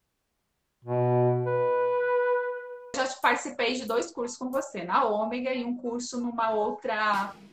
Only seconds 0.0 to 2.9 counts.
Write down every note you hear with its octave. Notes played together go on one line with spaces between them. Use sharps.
B2
B4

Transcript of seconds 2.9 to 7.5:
já participei de dois cursos com você, na Ômega e um curso numa outra